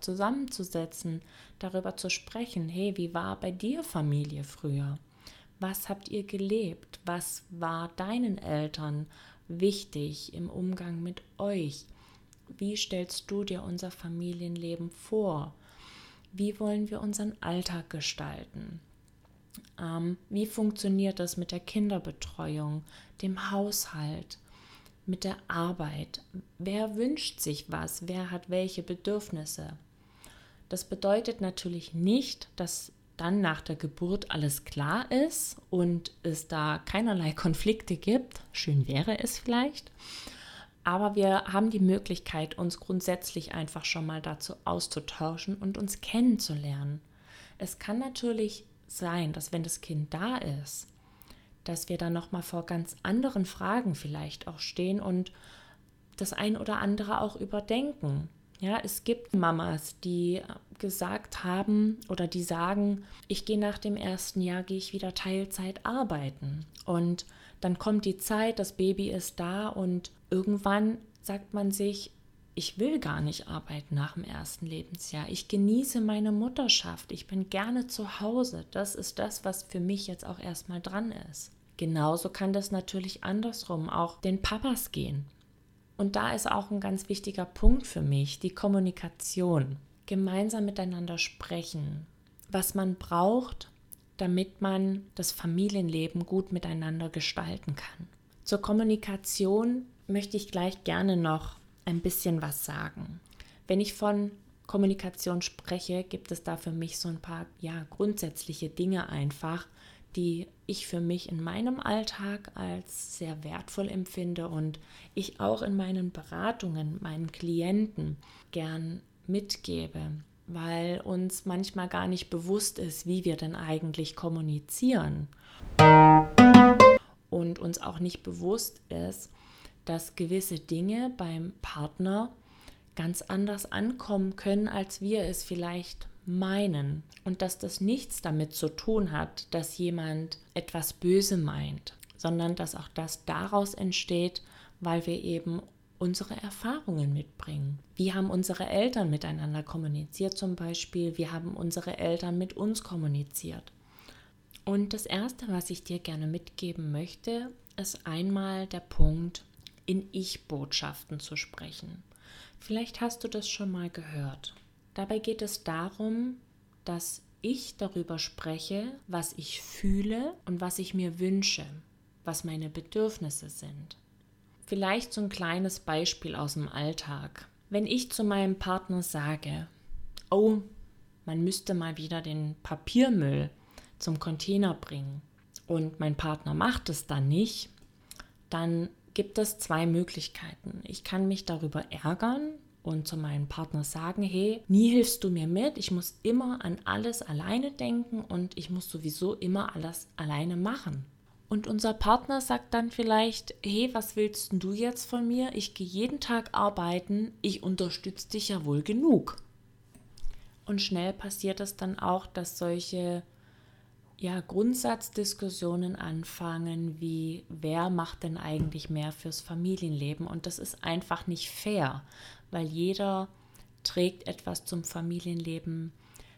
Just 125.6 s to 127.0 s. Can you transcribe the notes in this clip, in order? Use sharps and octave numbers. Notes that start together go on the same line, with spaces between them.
D#3
B3
B3
C5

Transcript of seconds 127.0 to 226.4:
und uns auch nicht bewusst ist, dass gewisse Dinge beim Partner ganz anders ankommen können, als wir es vielleicht meinen. Und dass das nichts damit zu tun hat, dass jemand etwas böse meint, sondern dass auch das daraus entsteht, weil wir eben unsere Erfahrungen mitbringen. Wie haben unsere Eltern miteinander kommuniziert zum Beispiel? Wie haben unsere Eltern mit uns kommuniziert? Und das Erste, was ich dir gerne mitgeben möchte, ist einmal der Punkt, in Ich-Botschaften zu sprechen. Vielleicht hast du das schon mal gehört. Dabei geht es darum, dass ich darüber spreche, was ich fühle und was ich mir wünsche, was meine Bedürfnisse sind. Vielleicht so ein kleines Beispiel aus dem Alltag. Wenn ich zu meinem Partner sage, oh, man müsste mal wieder den Papiermüll zum Container bringen und mein Partner macht es dann nicht, dann gibt es zwei Möglichkeiten. Ich kann mich darüber ärgern und zu meinem Partner sagen, hey, nie hilfst du mir mit, ich muss immer an alles alleine denken und ich muss sowieso immer alles alleine machen. Und unser Partner sagt dann vielleicht, hey, was willst du jetzt von mir? Ich gehe jeden Tag arbeiten, ich unterstütze dich ja wohl genug. Und schnell passiert es dann auch, dass solche ja, Grundsatzdiskussionen anfangen, wie wer macht denn eigentlich mehr fürs Familienleben? Und das ist einfach nicht fair, weil jeder trägt etwas zum Familienleben